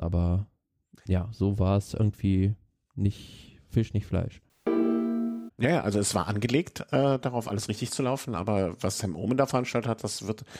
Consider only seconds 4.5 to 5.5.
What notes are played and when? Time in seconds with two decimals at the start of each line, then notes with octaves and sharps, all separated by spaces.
4.67 A#3 E4 G4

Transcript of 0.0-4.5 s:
Aber ja, so war es irgendwie nicht Fisch, nicht Fleisch.